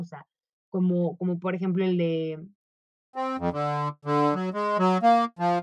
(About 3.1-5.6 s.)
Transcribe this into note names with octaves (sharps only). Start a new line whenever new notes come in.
C4
F2
D3
D3
F#3
G#3
F#3
A#3
F3